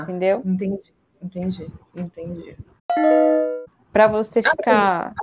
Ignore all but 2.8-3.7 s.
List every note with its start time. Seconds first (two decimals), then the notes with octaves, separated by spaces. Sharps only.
2.90 F5
2.97 D#4
3.04 D#5
3.11 B4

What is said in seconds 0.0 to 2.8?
entendeu? Entendi, entendi, entendi.